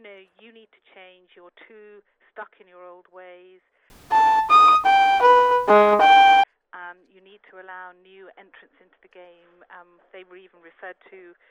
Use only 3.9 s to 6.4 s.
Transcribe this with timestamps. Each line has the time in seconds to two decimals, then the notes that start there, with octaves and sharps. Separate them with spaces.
4.12 A5
4.50 D#6
4.85 G5
5.22 B4
5.68 G#3
6.01 G5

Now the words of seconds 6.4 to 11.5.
um, you need to allow new entrants into the game. Um, they were even referred to